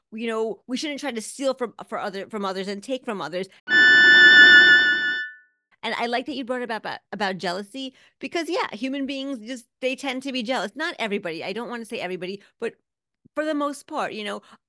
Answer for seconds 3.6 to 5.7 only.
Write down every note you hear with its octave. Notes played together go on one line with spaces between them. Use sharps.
F#6 A6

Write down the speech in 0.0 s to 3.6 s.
You know, we shouldn't try to steal from for other from others and take from others.